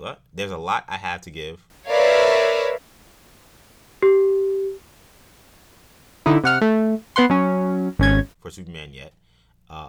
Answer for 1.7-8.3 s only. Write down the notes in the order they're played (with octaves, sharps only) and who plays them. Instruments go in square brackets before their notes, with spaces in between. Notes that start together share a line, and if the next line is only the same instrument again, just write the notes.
[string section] A#4 B4 C#5 D5 E5 F5
[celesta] G4
[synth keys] D3 D#4 E4
C3 F#5 F6
A3
B3 B4 F#5 C6
F#3 C#4
G#1 C#4 G#6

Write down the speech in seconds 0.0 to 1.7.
what? There's a lot I have to give